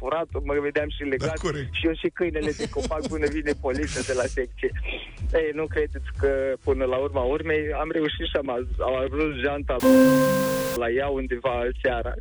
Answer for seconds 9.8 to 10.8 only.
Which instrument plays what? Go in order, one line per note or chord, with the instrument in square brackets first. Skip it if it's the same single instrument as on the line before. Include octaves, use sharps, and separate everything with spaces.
[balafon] C4 [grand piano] C5
[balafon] D3
G3
A#4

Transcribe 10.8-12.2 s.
la ea undeva seara,